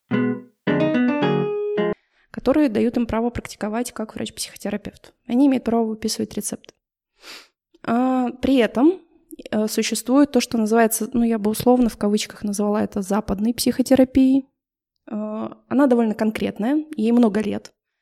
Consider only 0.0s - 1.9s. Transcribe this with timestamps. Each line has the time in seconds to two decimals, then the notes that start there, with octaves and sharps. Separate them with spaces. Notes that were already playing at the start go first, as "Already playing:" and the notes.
0.11 B2 G#3 B3
0.67 F2 D3 G#3 B3 D4
0.80 D#4
0.94 B3
1.08 D4
1.21 D3 F#3 A#3 G#4
1.77 F3 G#3